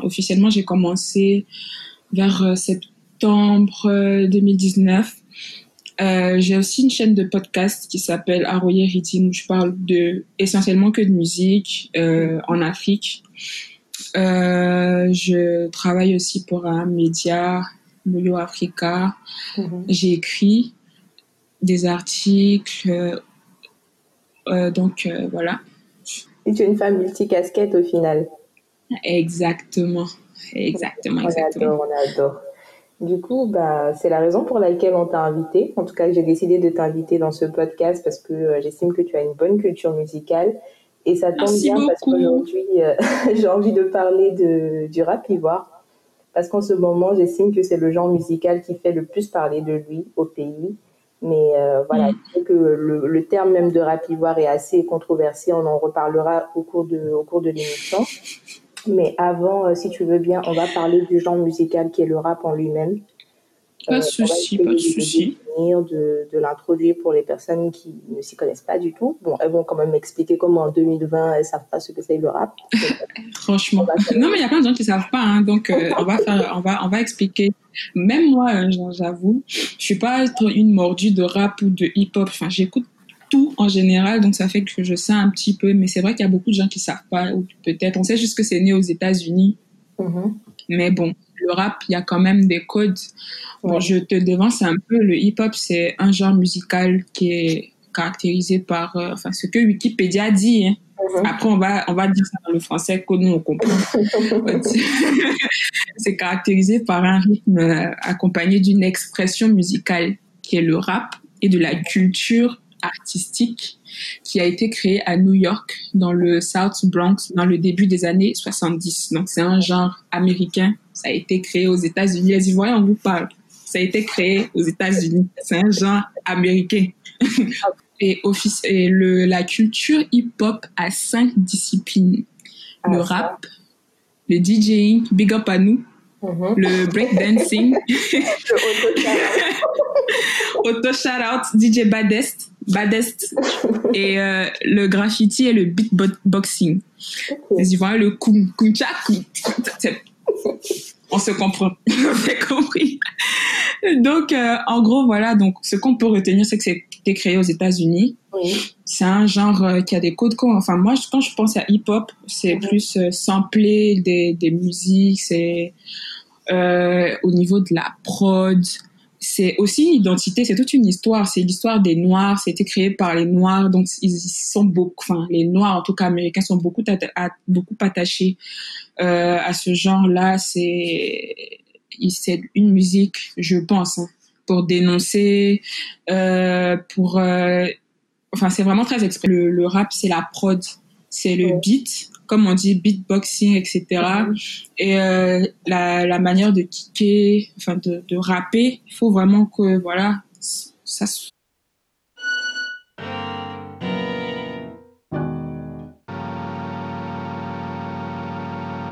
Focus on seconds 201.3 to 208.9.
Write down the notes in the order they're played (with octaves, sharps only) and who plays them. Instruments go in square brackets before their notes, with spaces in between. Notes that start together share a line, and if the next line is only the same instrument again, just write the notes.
[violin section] F#6
[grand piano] G2 D3 G6 [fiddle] A#3 C4
[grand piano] F2 A#2 [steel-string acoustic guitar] C#3 F#3 E4 [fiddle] B3 A#4
[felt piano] E1 D#3 F#4 D5 G#5 F#6
[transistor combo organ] G2 C#3 F3 A3 A#3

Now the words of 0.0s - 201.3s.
Officiellement, j'ai commencé vers euh, septembre 2019. Euh, j'ai aussi une chaîne de podcast qui s'appelle Aroyer Rhythm où je parle de essentiellement que de musique euh, en Afrique. Euh, je travaille aussi pour un média, Moyo Africa. Mhm. J'ai écrit des articles. euh, euh, donc euh, voilà. Et tu es une femme multicasquette au final. Exactement. Exactement, On exactement. adore, on adore. Du coup, bah, c'est la raison pour laquelle on t'a invité. En tout cas, j'ai décidé de t'inviter dans ce podcast parce que euh, j'estime que tu as une bonne culture musicale. Et ça tombe Merci bien parce beaucoup. qu'aujourd'hui, euh, j'ai envie de parler de, du rap ivoire. Parce qu'en ce moment, j'estime que c'est le genre musical qui fait le plus parler de lui au pays. Mais euh, voilà, Mm. que le, le terme même de rap ivoire est assez controversé. On en reparlera au cours de, au cours de l'émission. Mais avant, euh, si tu veux bien, on va parler du genre musical qui est le rap en lui-même. Pas de va souci, pas de souci. de, de l'introduire pour les personnes qui ne s'y connaissent pas du tout. Bon, elles vont quand même m'expliquer comment en 2020, elles savent pas ce que c'est le rap. Franchement. Non, mais il y a plein de gens qui savent pas, hein, donc euh, on va faire, on va, on va expliquer. Même moi, euh, j'avoue, je suis pas une mordue de rap ou de hip-hop. Enfin, j'écoute tout en général, donc ça fait que je sais un petit peu. Mais c'est vrai qu'il y a beaucoup de gens qui savent pas, ou peut-être, on sait juste que c'est né aux États-Unis. Mhm. Mais bon, le rap, il y a quand même des codes. Bon, Ouais. je te devance un peu. Le hip-hop, c'est un genre musical qui est caractérisé par, euh, enfin, ce que Wikipédia dit. hein. Mhm. Après, on va, on va dire ça dans le français que nous, on comprend. c'est caractérisé par un rythme euh, accompagné d'une expression musicale qui est le rap et de la culture artistique qui a été créée à New York dans le South Bronx dans le début des années 70. Donc c'est un genre américain. Ça a été créé aux États-Unis. Les Ivoiriens, on vous parle. Ça a été créé aux États-Unis. C'est un genre américain. et et le, la culture hip-hop a cinq disciplines. le Ah, rap, le DJing, big up à nous, le breakdancing, Le auto-challenge. auto shout out DJ Badest, Badest et euh, le graffiti et le beatboxing. Ok. Les Ivoiriens, le kumcha, kum- c'est- on se comprend, compris. Donc, euh, en gros, voilà. Donc, ce qu'on peut retenir, c'est que c'était créé aux États-Unis. Oui. C'est un genre euh, qui a des codes. Enfin, moi, je- quand je pense à hip-hop, c'est Mhm. plus euh, sampler des, des musiques, c'est au niveau de la prod. C'est aussi une identité, c'est toute une histoire. C'est l'histoire des Noirs. C'était créé par les Noirs, donc ils, sont beaucoup. Enfin, les Noirs, en tout cas américains, sont beaucoup atta- beaucoup attachés euh, à ce genre-là. C'est une musique, je pense, hein, pour dénoncer, euh, pour euh, enfin c'est vraiment très exprès. Le, le rap c'est la prod, c'est le beat, comme on dit beatboxing, etc. Et euh, la, la manière de kicker, enfin de, de rapper, il faut vraiment que voilà, ça,